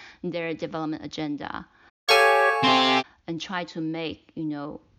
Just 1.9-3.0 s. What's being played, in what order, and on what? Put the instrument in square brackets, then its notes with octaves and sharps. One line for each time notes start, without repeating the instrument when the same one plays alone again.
[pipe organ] G4 C#5 [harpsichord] A4 F5 [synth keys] G#5 C#6
[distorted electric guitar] C4 G4 [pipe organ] C6